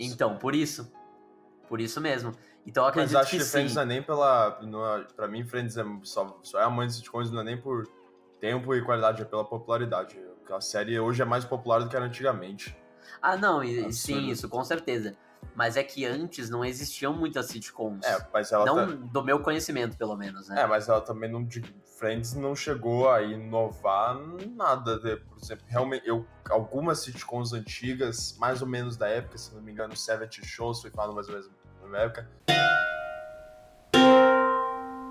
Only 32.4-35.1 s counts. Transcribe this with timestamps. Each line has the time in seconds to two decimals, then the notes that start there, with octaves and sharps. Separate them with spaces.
32.48 D#5 F5 F#5
33.94 C4 A#4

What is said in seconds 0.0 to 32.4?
Então, por isso. Por isso mesmo. Então eu acredito Mas acho que, que Friends não é nem pela. Não é, pra mim, Friends é só, só é a mãe das sitcoms, não é nem por tempo e qualidade, é pela popularidade. A série hoje é mais popular do que era antigamente. Ah, não, e, sim, isso, com certeza. Mas é que antes não existiam muitas sitcoms. É, mas ela não tá... do meu conhecimento, pelo menos, né? É, mas ela também não Friends não chegou a inovar nada, de, por exemplo, realmente eu algumas sitcoms antigas, mais ou menos da época, se não me engano, Seventh Show foi falado mais ou menos na época.